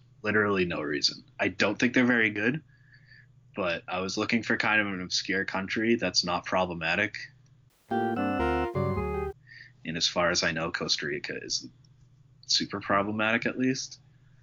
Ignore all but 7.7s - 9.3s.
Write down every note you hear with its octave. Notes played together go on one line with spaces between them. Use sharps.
A2 A#3 F4 G4 G5
G2 C4 D4 F#5 E6
D2 F4 A#4
G2 C#3 F#3 D5 C6
D2 G#4
G4